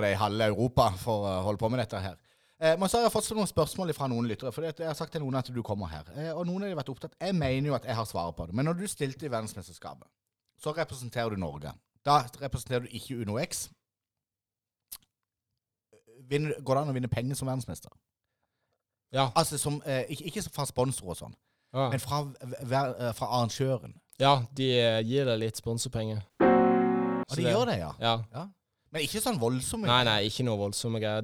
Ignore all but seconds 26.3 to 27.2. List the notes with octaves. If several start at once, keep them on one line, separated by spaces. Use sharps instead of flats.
A#2 F#3 C4 F#4 C5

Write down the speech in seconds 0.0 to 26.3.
det i halve Europa for å holde på med dette her. Eh, men så har jeg fått noen spørsmål fra noen lyttere. For jeg har sagt til noen at du kommer her. Eh, og noen har vært opptatt Jeg mener jo at jeg har svaret på det. Men når du stilte i verdensmesterskapet, så representerer du Norge. Da representerer du ikke UnoX. Vinner, går det an å vinne penger som verdensmester? Ja. Altså som, eh, ikke, ikke fra sponsorer og sånn, Ja, men fra, hver- eh, fra arrangøren. ja de eh, gir deg litt sponsorpenger.